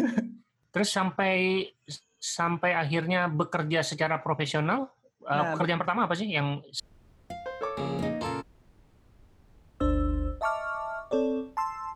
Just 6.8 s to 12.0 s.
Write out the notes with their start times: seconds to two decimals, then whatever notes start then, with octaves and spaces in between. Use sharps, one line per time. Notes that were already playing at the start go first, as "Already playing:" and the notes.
7.30 F5
7.46 C5
7.61 A4 C#5 D6
7.77 A#1 C#3 A#3
7.99 A#3 D#4
8.21 A#2 C#3 A#3 F4 A4
9.80 G1 D2 D4 C5 E6
10.41 D#5 E5 A5 C#6 D6 F6
11.11 C4 A4 C#5 D5
11.57 A5 C6 E6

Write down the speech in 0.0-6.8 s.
Terus sampai sampai akhirnya bekerja secara profesional Uh, pekerjaan pertama apa sih yang